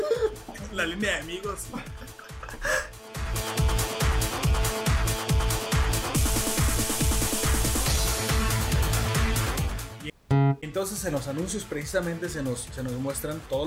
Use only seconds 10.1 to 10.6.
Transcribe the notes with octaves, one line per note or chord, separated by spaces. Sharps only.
C#3